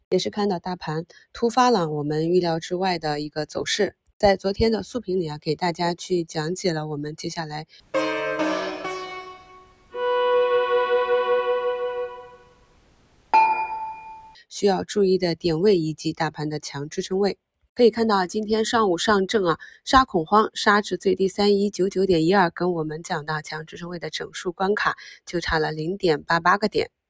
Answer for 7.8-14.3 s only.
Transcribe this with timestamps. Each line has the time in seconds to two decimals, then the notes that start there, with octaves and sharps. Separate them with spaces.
7.94 D3 D#4 C5
8.39 F#2 D4 D#4
8.84 F#4
9.95 F#4 B4
13.34 A5